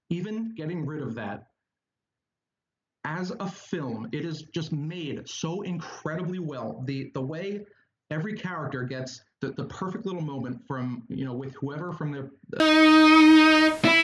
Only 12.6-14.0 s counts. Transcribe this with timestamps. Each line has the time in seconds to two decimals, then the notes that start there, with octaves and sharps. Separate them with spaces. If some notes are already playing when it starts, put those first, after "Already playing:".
Already playing: D#4
13.85 E4